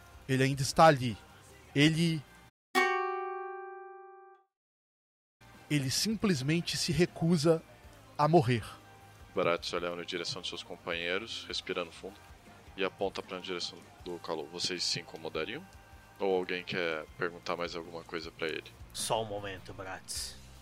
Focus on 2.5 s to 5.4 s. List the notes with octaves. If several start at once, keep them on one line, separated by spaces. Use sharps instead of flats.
F#4 G4 C#6